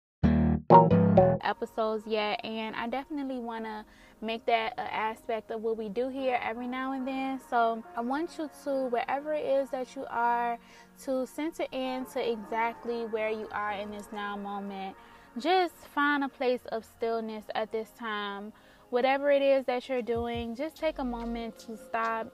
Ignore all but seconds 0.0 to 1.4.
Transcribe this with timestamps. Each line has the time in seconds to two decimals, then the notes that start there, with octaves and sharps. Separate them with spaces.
0.23 D#2 G3 A#3
0.70 A#2 E3 F#3 A#4
0.91 G#2 F3 G#3 B4
1.17 E1 F#3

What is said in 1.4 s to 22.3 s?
episodes yet, and I definitely want to make that an aspect of what we do here every now and then. So I want you to, wherever it is that you are, to center in to exactly where you are in this now moment. Just find a place of stillness at this time whatever it is that you're doing, just take a moment to stop